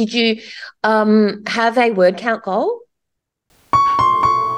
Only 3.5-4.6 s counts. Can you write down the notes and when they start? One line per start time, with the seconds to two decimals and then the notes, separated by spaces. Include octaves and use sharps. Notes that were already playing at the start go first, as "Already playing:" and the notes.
3.73 C#6
3.99 C6
4.23 C#6